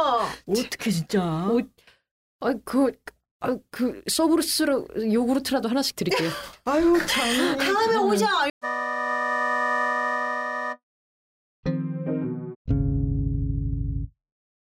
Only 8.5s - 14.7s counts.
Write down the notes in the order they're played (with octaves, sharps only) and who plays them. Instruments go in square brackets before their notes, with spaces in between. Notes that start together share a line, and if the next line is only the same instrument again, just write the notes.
[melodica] B3 D5 D#5
[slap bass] D#3 F3 [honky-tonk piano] C4
[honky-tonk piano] C4 D#4 A#4
B2
[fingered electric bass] D#1 G#1 C#3